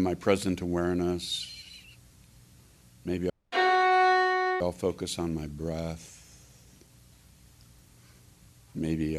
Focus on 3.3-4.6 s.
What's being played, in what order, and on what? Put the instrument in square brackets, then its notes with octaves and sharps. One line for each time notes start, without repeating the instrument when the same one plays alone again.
[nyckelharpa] F#4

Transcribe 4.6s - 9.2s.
I'll focus on my breath. Maybe